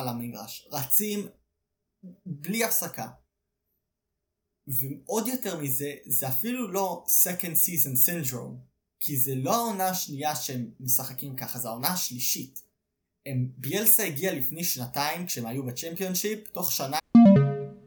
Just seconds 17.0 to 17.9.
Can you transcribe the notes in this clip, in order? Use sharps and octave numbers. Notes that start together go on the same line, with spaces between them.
A#3
G3
C#3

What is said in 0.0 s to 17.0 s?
על המגרש רצים בלי הפסקה ועוד יותר מזה, זה אפילו לא second season syndrome, כי זה לא העונה השנייה שהם משחקים ככה, זה העונה השלישית. הם, ביאלסה הגיע לפני שנתיים כשהם היו בצ'מפיונשיפ, תוך שנה